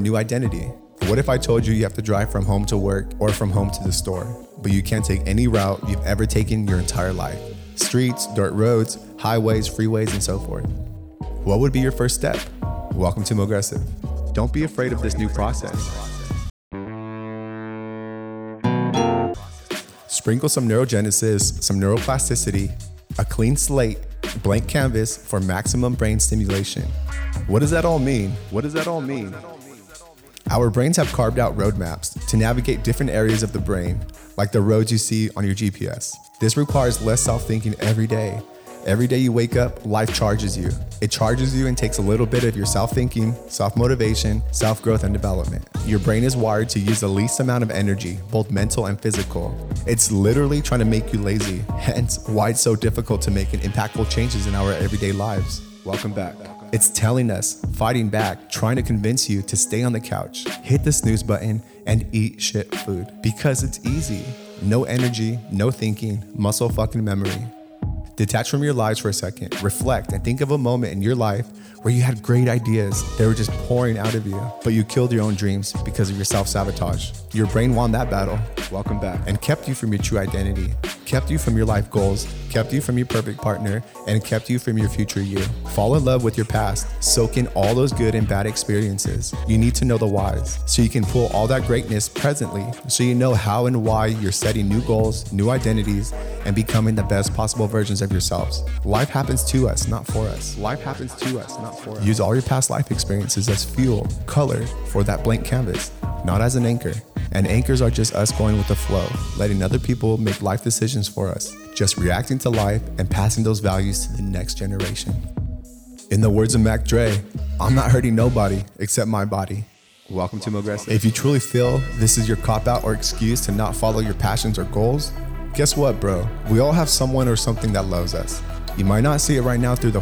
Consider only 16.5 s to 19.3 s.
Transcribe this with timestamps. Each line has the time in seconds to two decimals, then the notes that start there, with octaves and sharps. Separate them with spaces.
16.73 G2
16.87 A2
18.64 B2 D#3 F#3 B3
18.94 F#2 C3 A#3 F4 A4 F5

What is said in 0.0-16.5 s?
new identity. What if I told you you have to drive from home to work or from home to the store, but you can't take any route you've ever taken your entire life? Streets, dirt roads, highways, freeways, and so forth. What would be your first step? Welcome to Mogressive. Don't be afraid of this new process.